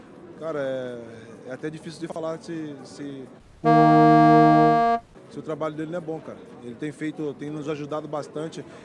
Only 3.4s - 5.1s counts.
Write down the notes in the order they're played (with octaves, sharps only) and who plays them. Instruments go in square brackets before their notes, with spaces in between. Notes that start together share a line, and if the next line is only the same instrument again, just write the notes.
[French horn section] D#3 [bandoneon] A#3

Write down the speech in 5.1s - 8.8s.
se, o trabalho dele não é bom, cara. Ele tem feito, tem nos ajudado bastante.